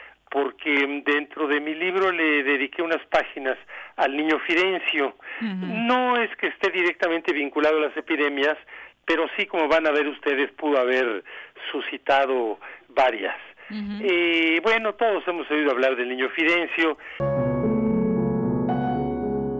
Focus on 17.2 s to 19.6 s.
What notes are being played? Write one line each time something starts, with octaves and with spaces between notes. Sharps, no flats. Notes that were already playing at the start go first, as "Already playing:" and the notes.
Already playing: C#2 C#5
B2
A3
F#3
C#2
B2
C#2 F#5
C#3
G#3